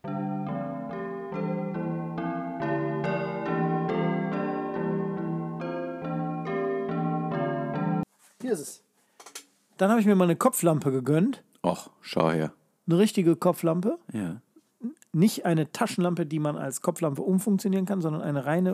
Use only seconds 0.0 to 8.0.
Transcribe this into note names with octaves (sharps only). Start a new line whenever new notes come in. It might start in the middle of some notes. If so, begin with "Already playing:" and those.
D3 G3 D4
F3 A3 C4
F3 C4 G4
E3 G3 D4 A4 C5
E3 A#3 E4
F3 C4 E4
D3 A3 E4 G4
F3 A3 E4 A#4 D5
E3 A#3 D4 G4
E3 G3 C4 F4 A4
A#3 D4 G4 D5
E3 G3 A#3 E4 G4
E3 A#3 E4
C4 F4 C5
E3 A#3 D4
A3 C4 G4 A#4
E3 A#3 D4
D3 A3 C4 F4
E3 G3 D4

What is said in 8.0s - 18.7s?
Hier ist es. Dann habe ich mir mal eine Kopflampe gegönnt. Och, schau her. Eine richtige Kopflampe. Ja. Nicht eine Taschenlampe, die man als Kopflampe umfunktionieren kann, sondern eine reine.